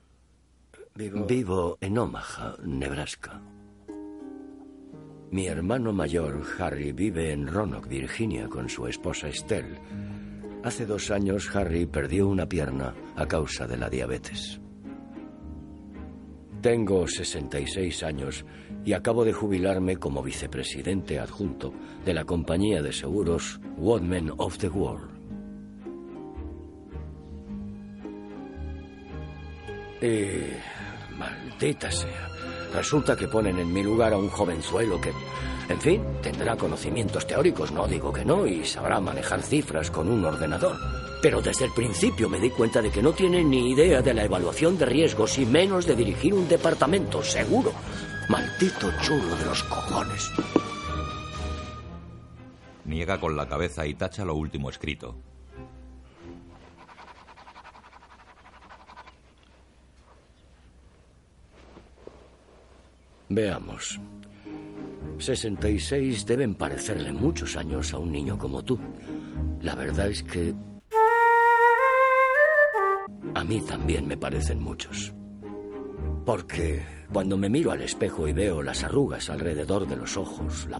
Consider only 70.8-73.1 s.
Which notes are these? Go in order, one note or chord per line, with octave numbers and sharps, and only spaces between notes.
A4
A#4
C5
D5
D#5
D5
A4
G4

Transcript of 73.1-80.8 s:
a mí también me parecen muchos. Porque cuando me miro al espejo y veo las arrugas alrededor de los ojos, la